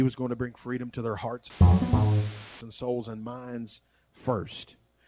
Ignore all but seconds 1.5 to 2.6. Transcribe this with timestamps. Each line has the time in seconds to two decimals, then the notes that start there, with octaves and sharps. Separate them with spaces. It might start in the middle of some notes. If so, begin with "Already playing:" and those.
1.60 F2
1.71 F#3
1.82 B3
1.92 G#2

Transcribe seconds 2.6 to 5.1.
and souls and minds first.